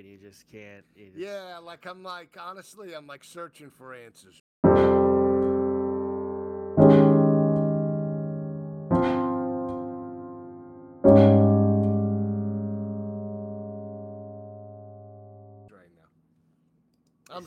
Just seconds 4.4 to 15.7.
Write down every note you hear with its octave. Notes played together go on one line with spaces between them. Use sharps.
F2 C3 G3 C4
D#3 G#3 C#4 G4
F3 C4 F4
G#2 G3 C#4 G4 C#5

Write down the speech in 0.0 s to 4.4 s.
you just can't. You just, Yeah, like I'm like honestly, I'm like searching for answers